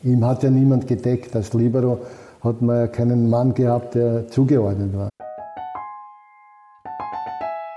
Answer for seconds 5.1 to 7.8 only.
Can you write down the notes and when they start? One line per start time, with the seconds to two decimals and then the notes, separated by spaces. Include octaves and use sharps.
5.20 D#5 F#5
5.38 E5 G#5
5.57 F#5 A5
5.75 G#5 C6
6.85 F#5 A5
7.00 G#5 C6
7.12 F#5 A5
7.26 F#5 A5
7.41 E5 G#5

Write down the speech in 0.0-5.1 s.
Ihm hat ja niemand gedeckt als Libero hat man ja keinen Mann gehabt, der zugeordnet war.